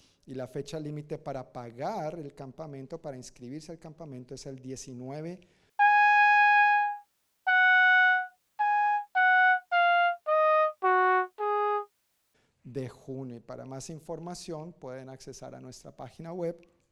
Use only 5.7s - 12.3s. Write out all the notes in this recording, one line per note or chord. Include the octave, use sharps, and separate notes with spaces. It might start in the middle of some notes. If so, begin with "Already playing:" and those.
G#5
F#5
G#5
F#5
F5
D#5
F#4
G#4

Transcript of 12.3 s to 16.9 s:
de junio. Para más información pueden accesar a nuestra página web